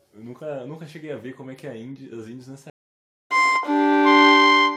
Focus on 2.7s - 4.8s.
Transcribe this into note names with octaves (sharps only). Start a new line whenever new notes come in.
C6
D4 G4
C6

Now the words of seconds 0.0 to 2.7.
eu nunca, nunca cheguei a ver como é que é a Índia, as índias nessa